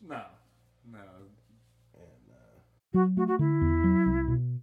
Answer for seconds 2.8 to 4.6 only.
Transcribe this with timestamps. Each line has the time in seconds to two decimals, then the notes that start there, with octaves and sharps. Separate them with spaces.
2.94 F#3 F#4
3.17 A3 F#4
3.27 F#4
3.39 D3 E4
3.61 E2
3.84 F#3
4.06 C2
4.28 B2